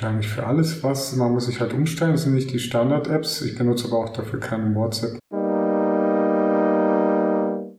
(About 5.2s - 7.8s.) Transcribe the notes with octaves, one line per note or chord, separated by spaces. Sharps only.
G3 A#3 B3 D#4